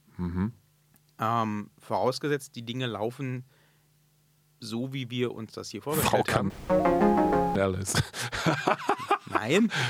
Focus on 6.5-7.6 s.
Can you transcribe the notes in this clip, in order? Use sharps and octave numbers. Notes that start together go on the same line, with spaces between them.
D#3 F#3 C#5
F5
C#3 F3
F5
F3 G#3 G#5
D#3 F#3
C#3 F3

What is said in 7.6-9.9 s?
Canellis. Nein.